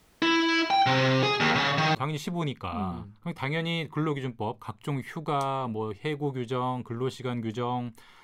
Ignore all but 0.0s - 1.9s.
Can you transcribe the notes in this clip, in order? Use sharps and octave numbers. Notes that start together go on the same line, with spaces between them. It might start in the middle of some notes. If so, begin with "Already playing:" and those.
E4
G5
C3
G#4
D#2
C#3
D#3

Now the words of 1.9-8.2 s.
당연히 15니까. 음. 당연히 근로기준법, 각종 휴가, 뭐 해고 규정, 근로시간 규정,